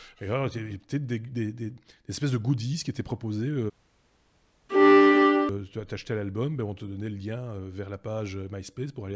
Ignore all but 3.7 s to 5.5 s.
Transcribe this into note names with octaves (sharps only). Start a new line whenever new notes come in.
D4 G4